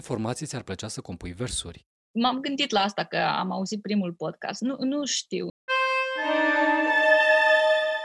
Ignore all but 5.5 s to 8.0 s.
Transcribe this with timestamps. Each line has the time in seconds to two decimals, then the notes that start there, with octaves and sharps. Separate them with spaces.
5.69 C5
6.18 D4 D#4 A5
6.88 D#5 A6